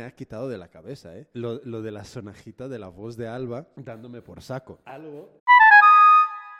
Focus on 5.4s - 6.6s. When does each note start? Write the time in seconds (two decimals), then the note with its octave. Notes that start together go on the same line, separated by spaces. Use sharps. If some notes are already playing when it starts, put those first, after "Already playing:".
5.48 B5
5.60 A5
5.71 G#5
5.82 D#6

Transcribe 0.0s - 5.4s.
ha quitado de la cabeza, ¿eh? Lo, lo de la sonajita de la voz de Alba dándome por saco. Algo